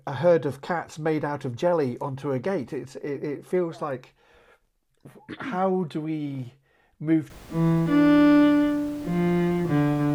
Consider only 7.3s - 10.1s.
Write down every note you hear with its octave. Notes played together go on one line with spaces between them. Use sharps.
E3
D4
F3
D3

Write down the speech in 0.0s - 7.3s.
a herd of cats made out of jelly onto a gate. It's it, it feels like how do we move